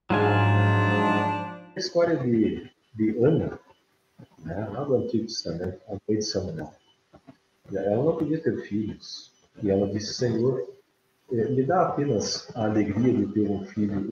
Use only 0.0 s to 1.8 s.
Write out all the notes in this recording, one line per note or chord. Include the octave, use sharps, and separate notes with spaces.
G#2 F3 F#3 D4 F4 G#5